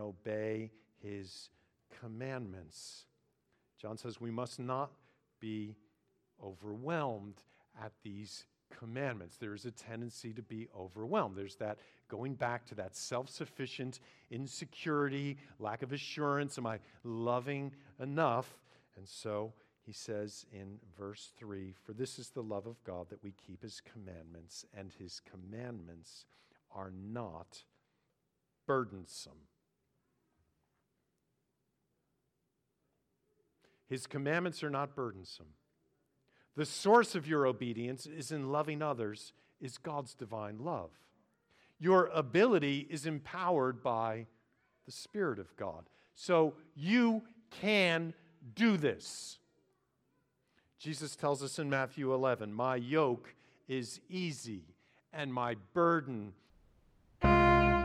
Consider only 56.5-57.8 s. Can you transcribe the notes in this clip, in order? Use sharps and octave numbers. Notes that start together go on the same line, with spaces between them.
C2 G#3 F4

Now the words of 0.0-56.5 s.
obey his commandments. John says we must not be overwhelmed at these commandments. There's a tendency to be overwhelmed. There's that going back to that self sufficient insecurity, lack of assurance. Am I loving enough? And so he says in verse 3 For this is the love of God that we keep his commandments, and his commandments are not burdensome. His commandments are not burdensome. The source of your obedience is in loving others, is God's divine love. Your ability is empowered by the Spirit of God. So you can do this. Jesus tells us in Matthew 11, My yoke is easy and my burden